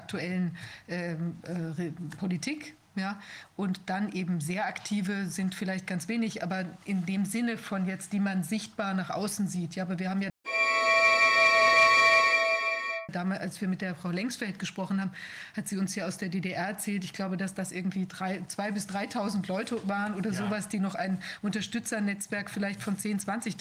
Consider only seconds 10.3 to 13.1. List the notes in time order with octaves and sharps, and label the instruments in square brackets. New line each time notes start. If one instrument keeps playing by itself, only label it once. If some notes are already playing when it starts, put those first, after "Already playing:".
[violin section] E5 C#6 A#6 D7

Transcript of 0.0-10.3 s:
aktuellen ähm, äh, Politik ja, und dann eben sehr aktive sind vielleicht ganz wenig, aber in dem Sinne von jetzt, die man sichtbar nach außen sieht. Ja, aber wir haben ja